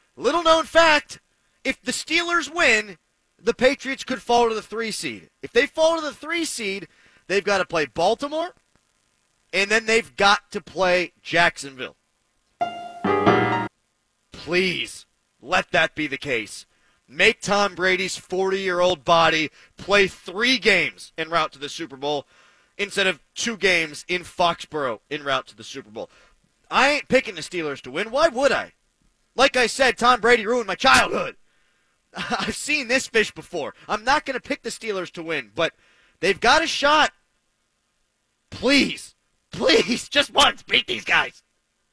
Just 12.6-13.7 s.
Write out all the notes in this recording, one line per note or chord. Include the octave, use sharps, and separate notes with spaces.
F5
G2 G4 G#4
B1 A#2 G3 F5 D6
A#5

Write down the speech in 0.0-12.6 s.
Little known fact if the Steelers win, the Patriots could fall to the three seed. If they fall to the three seed, they've got to play Baltimore, and then they've got to play Jacksonville.